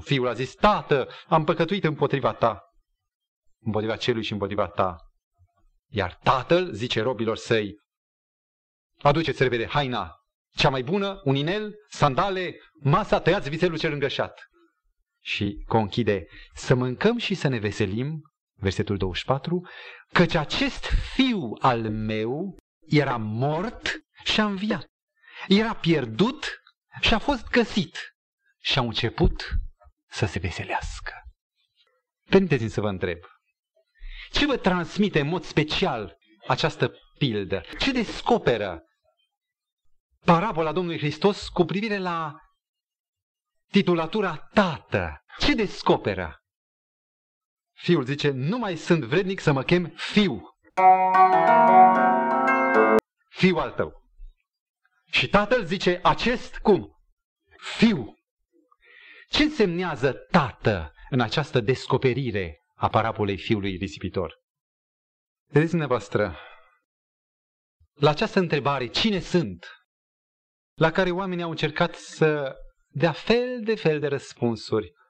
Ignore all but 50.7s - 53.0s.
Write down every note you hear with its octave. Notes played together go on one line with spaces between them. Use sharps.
F#3
F#4
E3
A#3
F#3
C3
C4
C5
A2